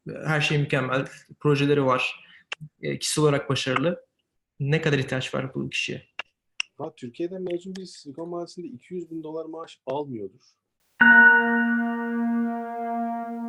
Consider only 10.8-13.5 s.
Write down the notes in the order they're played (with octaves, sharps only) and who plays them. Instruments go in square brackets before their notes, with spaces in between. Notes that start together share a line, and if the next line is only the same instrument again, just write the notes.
[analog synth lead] A#3 [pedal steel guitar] A#5 F#6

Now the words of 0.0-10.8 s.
her şey mükemmel, projeleri var, e, kişisel olarak başarılı. Ne kadar ihtiyaç var bu kişiye? Ha, Türkiye'de mezun bir Silikon Vadisi'nde 200 bin dolar maaş almıyordur.